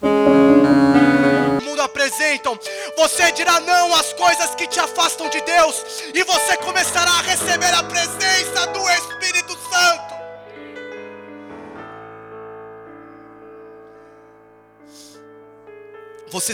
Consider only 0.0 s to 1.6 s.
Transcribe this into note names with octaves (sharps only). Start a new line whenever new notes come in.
G#3 C#4
C#4
C#3
D4
C#3
C#4
B3 D4
C#3
C#4